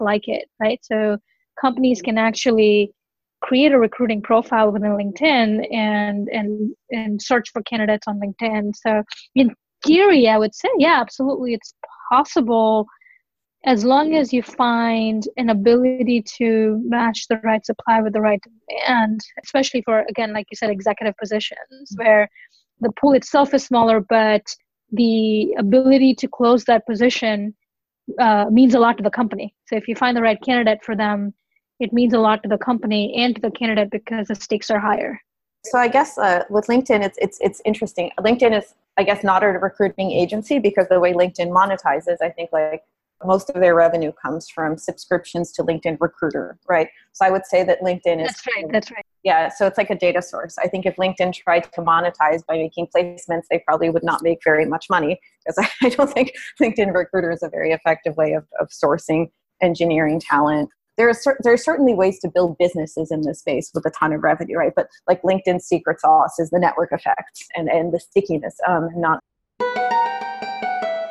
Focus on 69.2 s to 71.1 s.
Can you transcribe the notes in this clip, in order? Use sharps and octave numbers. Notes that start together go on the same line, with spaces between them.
B4
F#5
A#5
G5
G5
G5
F#5
E5